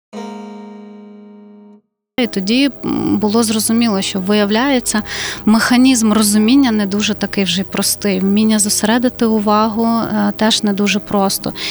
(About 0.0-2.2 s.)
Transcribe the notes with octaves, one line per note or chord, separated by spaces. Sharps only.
G#2 A#3